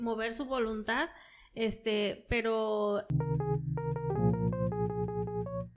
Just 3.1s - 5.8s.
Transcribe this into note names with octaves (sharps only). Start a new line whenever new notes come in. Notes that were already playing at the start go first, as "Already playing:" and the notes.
Already playing: C#2 C3 D#3
A#4
G#4
A#4
A#4
G4
C2 A#2 F3 G#4
A#4
C5
G#4
G#4
G#4
G#4
C#5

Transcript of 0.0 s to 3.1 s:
mover su voluntad, este, pero